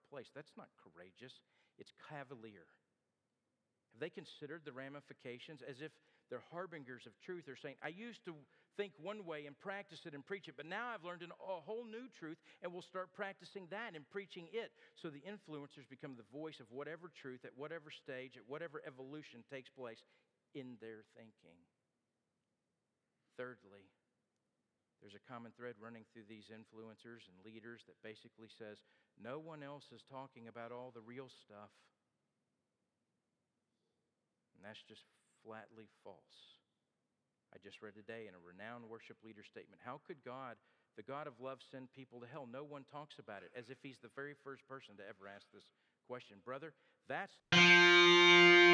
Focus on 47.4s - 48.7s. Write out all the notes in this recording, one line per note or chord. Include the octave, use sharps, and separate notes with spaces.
F3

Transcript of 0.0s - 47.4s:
place. That's not courageous, it's cavalier. Have they considered the ramifications as if they're harbingers of truth? They're saying, I used to think one way and practice it and preach it, but now I've learned a whole new truth and we'll start practicing that and preaching it. So the influencers become the voice of whatever truth at whatever stage, at whatever evolution takes place in their thinking. Thirdly, there's a common thread running through these influencers and leaders that basically says no one else is talking about all the real stuff. And that's just flatly false. I just read today in a renowned worship leader statement how could God, the God of love, send people to hell? No one talks about it as if he's the very first person to ever ask this question. Brother, that's